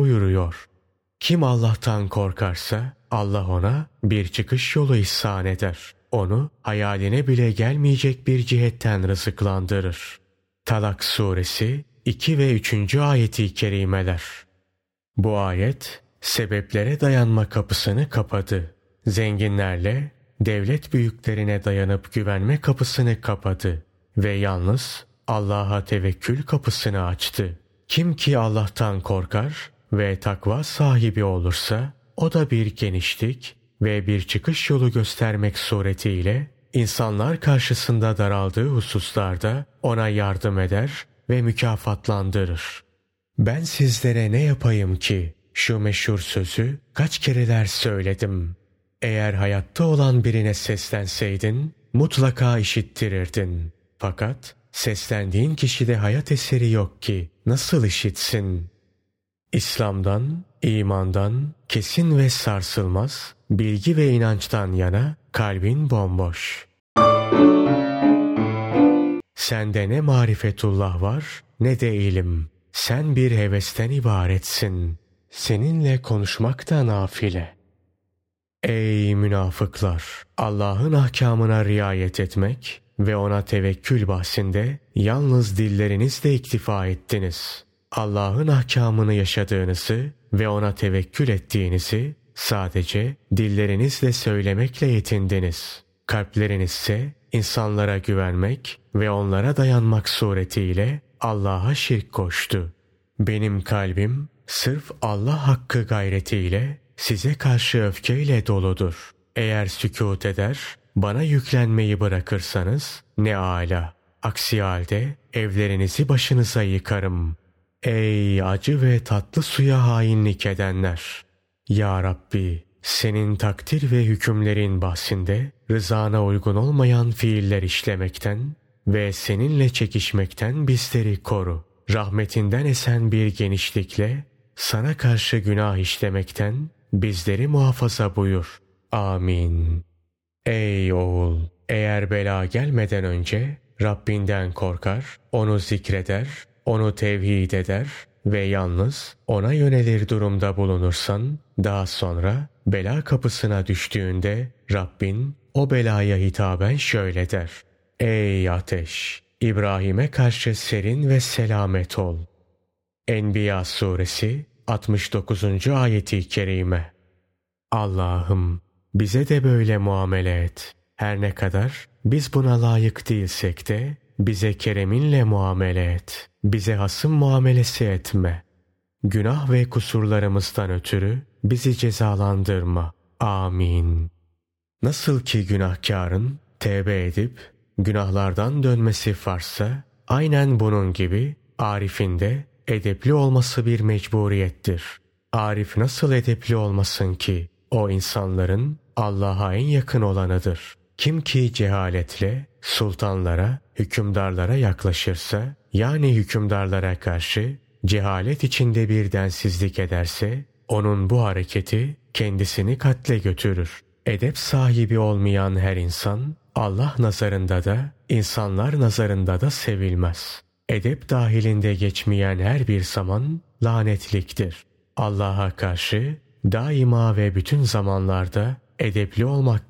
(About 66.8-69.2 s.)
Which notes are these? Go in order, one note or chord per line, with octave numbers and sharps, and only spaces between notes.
A2 D5 D6
F#3 A3 D4
C#3
G#3 D4
A2
F3 B3 D4